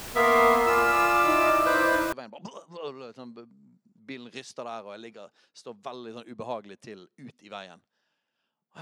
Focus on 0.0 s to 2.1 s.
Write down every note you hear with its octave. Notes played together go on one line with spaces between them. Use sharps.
A#3 B3 A#4 E5 F5 C6
F4 D5 G#5 B5 D6 E6 F6
D#4 E4 D#5
B4 C5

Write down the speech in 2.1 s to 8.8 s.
i veien. Sånn, bilen ryster der, og jeg ligger, står veldig sånn ubehagelig til ut i veien. Og